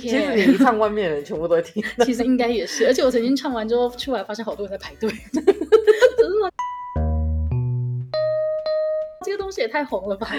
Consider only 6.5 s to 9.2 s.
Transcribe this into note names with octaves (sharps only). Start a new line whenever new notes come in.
B5
D#2
B2
D#5
D#5